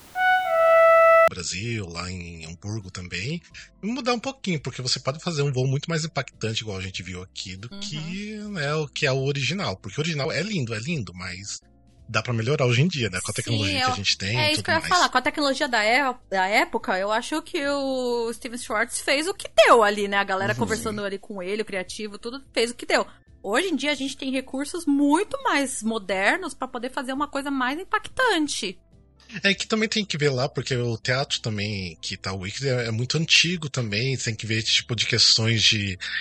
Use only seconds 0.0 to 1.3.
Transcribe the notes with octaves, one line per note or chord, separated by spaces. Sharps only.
F#5
E5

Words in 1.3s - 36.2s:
Brasil, lá em Hamburgo também, e mudar um pouquinho, porque você pode fazer um voo muito mais impactante, igual a gente viu aqui, do uhum. que né, o que é o original. Porque o original é lindo, é lindo, mas dá para melhorar hoje em dia, né? Com a tecnologia Sim, eu, que a gente tem. É isso que eu ia mais. falar. Com a tecnologia da, da época, eu acho que o Steven Schwartz fez o que deu ali, né? A galera uhum. conversando ali com ele, o criativo, tudo fez o que deu. Hoje em dia a gente tem recursos muito mais modernos para poder fazer uma coisa mais impactante. É que também tem que ver lá, porque o teatro também, que tá o Wicked, é, é, muito antigo também, tem que ver tipo de questões de,